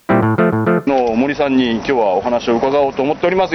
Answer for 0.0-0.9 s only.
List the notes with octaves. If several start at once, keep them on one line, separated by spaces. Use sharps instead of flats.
A#2 G3 C4 E4
A2
F3 A3
A2
F3 A3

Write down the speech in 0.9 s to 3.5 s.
の森さんに今日はお話を伺おうと思っております。